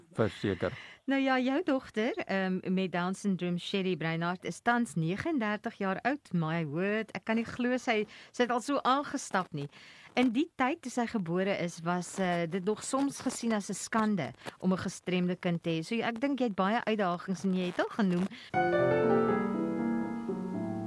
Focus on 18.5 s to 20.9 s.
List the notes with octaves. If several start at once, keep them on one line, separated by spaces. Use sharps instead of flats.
F3 F#5
D5
C3
A4
A#3
G4
G3 G#4
E3
A#3
A#3
F#3
A2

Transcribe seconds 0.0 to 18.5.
Verseker. Nou ja, jou dogter, ehm um, met Down syndroom, Sherry Breinhardt, is tans 39 jaar oud. My word, ek kan nie glo sy sy het al so aangestap nie. In die tyd toe sy gebore is, was uh, dit nog soms gesien as 'n skande om 'n gestremde kind te hê. So ek dink jy het baie uitdagings en jy het al genoem